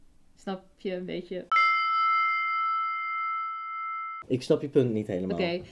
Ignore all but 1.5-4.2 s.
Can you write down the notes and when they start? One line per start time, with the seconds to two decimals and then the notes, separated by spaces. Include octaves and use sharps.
1.52 E6 C7